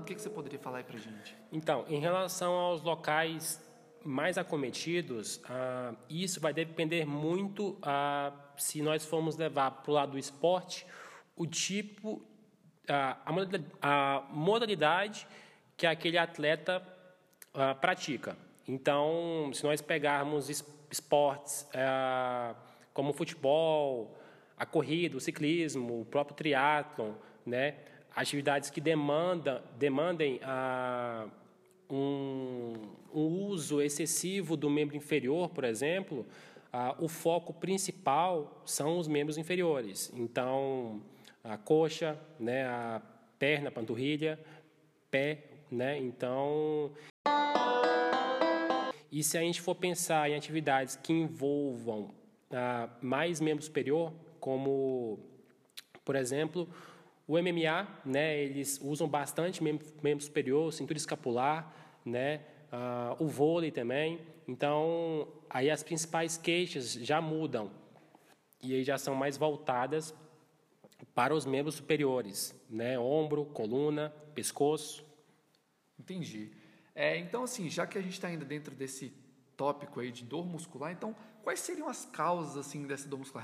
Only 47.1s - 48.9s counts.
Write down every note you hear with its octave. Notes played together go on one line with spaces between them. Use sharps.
D4
B3
E4
C4
E4
C4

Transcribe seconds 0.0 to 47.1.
O que, que você poderia falar aí pra gente? Então, em relação aos locais mais acometidos, ah, isso vai depender muito, ah, se nós formos levar para o lado do esporte, o tipo a, a modalidade que aquele atleta uh, pratica. Então, se nós pegarmos esportes uh, como futebol, a corrida, o ciclismo, o próprio triatlon, né, atividades que demandam, demandem uh, um, um, uso excessivo do membro inferior, por exemplo, o foco principal são os membros inferiores. Então, a coxa, né, a perna, a panturrilha, pé, né? Então,